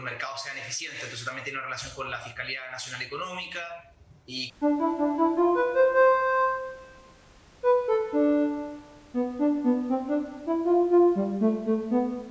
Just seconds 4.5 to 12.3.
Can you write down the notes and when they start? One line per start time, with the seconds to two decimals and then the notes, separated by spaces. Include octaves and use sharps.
4.61 D4
4.80 E4
4.98 D4
5.18 E4
5.37 F4
5.55 B4
5.75 C5
5.94 C5
7.63 B4
7.88 A4
8.13 D4
9.14 B3
9.39 D4
9.64 B3
9.89 C4
10.08 D4
10.46 E4
10.65 F4
10.90 F4
11.15 G3
11.41 A3
11.66 A3
11.91 B3